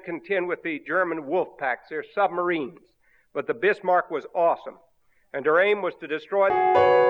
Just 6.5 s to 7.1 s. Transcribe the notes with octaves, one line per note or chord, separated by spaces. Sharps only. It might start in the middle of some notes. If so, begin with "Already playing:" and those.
Already playing: F#4 G#4
B4 C#5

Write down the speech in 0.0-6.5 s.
contend with the German wolf packs, their submarines. But the Bismarck was awesome. And her aim was to destroy